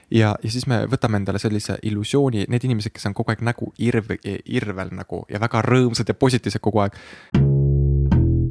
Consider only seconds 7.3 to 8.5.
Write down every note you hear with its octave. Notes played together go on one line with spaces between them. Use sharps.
C#2
E1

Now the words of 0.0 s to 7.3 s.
ja, ja siis me võtame endale sellise illusiooni, need inimesed, kes on kogu aeg nägu irv, irvel nagu ja väga rõõmsad ja positiivsed kogu aeg.